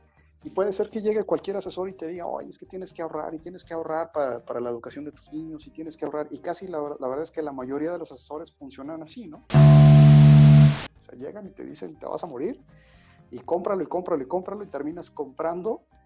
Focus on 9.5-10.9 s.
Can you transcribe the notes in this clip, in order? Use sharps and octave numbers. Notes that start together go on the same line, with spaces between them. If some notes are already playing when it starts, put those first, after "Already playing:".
D2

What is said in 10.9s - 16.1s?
O sea, llegan y te dicen, te vas a morir y cómpralo y cómpralo y cómpralo y terminas comprando